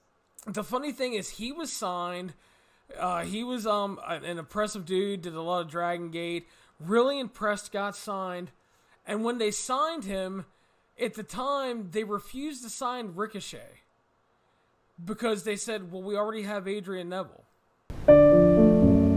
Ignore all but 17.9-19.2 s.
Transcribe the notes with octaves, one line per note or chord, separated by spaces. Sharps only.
D3 D5
F3
A3
F#2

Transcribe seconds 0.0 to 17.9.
The funny thing is, he was signed. Uh, he was um an impressive dude. Did a lot of Dragon Gate. Really impressed. Got signed, and when they signed him, at the time they refused to sign Ricochet because they said, "Well, we already have Adrian Neville,"